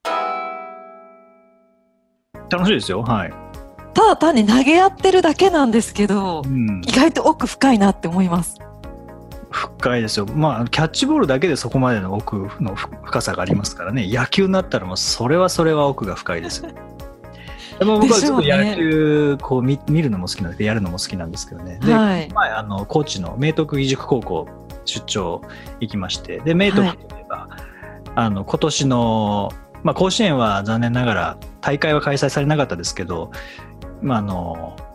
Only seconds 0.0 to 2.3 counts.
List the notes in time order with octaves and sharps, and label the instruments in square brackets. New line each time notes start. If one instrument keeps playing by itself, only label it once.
[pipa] G3 G#3 B3 E4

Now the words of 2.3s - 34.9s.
楽しいですよ。はい。ただ単に投げ合ってるだけなんですけどう、ん。意外と奥深いなって思います。深いですよ。まあ、キャッチボールだけでそこまでの奥の深さがありますからね。野球になったらもう、それはそれは奥が深いですよ。でも僕はちょっと野球、こう見見るのも好きなんでやるのも好きなんですけどね。で、はい。前、あの、高知の明徳義塾高校出張行きまして、で、明徳といえば、あの、今年の、まあ、甲子園は残念ながら大会は開催されなかったですけど、まあ、あの、